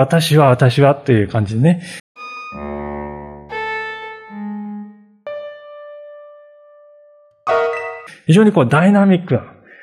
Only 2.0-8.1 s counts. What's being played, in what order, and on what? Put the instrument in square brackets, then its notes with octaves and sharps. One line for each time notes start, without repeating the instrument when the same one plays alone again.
[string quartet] D#6
D2
A4
G#3
[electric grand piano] D5
A#4 D#5 E5 F#5 C#6 D#6
B6 E7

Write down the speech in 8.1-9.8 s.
非常にこうダイナミックな。